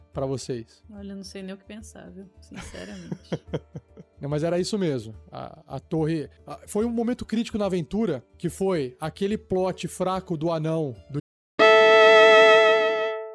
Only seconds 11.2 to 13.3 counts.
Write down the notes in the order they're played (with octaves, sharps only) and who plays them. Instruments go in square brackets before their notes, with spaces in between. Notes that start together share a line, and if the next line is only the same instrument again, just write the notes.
[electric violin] A4 E5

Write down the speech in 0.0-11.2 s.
Pra vocês? Olha, eu não sei nem o que pensar, viu? Sinceramente. Não, mas era isso mesmo. A, a torre. a- foi um momento crítico na aventura que foi aquele plot fraco do anão, do